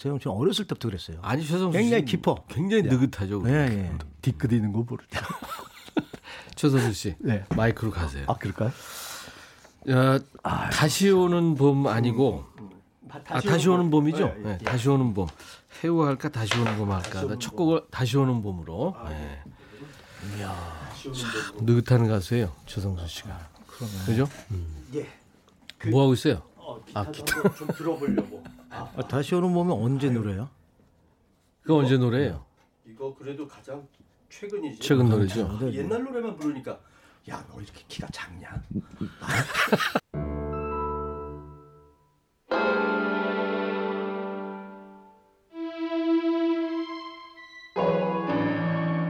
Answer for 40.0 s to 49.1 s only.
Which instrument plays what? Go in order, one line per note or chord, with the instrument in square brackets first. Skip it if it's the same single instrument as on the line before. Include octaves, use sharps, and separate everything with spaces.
[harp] D2
E6
B5
[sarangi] G3 [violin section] A3 D4 B4 [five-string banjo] G#4 C5 [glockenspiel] A5 F6
[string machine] E4
C6
[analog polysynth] B6
[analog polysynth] E3 F#3 [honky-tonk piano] G#4 B4 C#5
[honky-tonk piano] A1 D4
[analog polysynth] E3 C#6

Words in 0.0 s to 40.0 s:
재성수 씨는 어렸을 때부터 그랬어요. 아니 최성수 씨 굉장히 깊어. 굉장히 느긋하죠. 예, 예. 뒤끝이는 거 모르죠. 최성수 씨. 네. 마이크로 가세요. 아 그럴까요? 야, 다시 오는 봄 아니고 아, 다시 오는 봄 이죠. 예, 네, 다시 오는 봄. 해우 할까 다시 오는 봄 할까. 나첫 곡을 다시 오는 봄으로. 네. 참 느긋한 가수예요. 최성수 씨가. 그죠? 예. 뭐 하고 있어요? 아, 기타. 좀 들어보려고. 아, 다시 오는 봄은 언제 노래요? 그거 언제 노래예요? 이거 그래도 가장 최근이지. 최근 노래죠. 네, 네. 옛날 노래만 부르니까 야너 이렇게 키가 작냐?